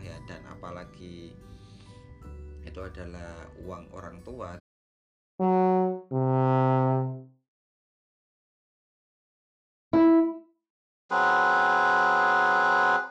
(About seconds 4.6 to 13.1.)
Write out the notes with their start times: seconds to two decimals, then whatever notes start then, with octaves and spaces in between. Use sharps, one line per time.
5.40 F#3
6.12 C3
9.93 E4
11.11 F#3 C4 G#4 B4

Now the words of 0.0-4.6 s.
ya dan apalagi itu adalah uang orang tua